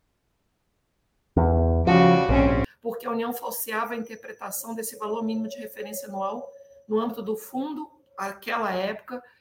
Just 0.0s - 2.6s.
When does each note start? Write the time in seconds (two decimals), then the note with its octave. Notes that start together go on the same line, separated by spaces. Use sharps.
1.37 E2
1.87 C#3 F3 G3 F#4
2.29 A#1 G#2 C4 C#4